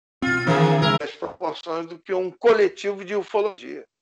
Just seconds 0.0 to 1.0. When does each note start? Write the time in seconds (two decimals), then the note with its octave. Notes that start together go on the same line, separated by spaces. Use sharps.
0.22 B2 C4 F4
0.47 D#3 E3 A#3 C4 D4 G#4
0.82 C#3 E3 G#3 E4 A#4